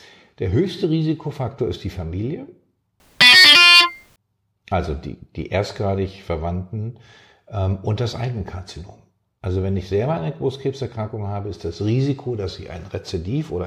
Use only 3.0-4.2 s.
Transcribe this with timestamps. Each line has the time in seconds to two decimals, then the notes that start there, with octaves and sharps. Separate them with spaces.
3.22 B3
3.33 F#4
3.44 D4
3.55 F4